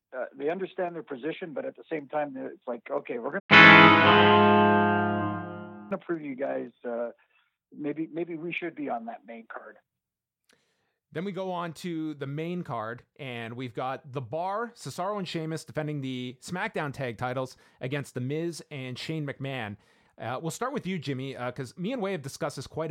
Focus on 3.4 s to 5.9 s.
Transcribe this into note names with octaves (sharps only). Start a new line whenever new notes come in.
G#2 E3 G#3 C#4 A4 B4
G#2 F3